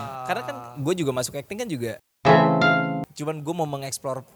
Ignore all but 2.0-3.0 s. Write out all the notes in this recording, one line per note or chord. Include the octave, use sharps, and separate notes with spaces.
C#3 E3 A3 C4 E5
F5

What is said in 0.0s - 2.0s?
Ah. Karena kan gue juga masuk acting kan juga.